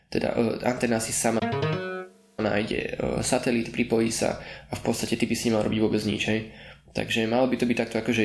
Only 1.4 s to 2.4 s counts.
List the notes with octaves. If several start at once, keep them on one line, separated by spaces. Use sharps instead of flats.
A#3
C#3
D#3
F#3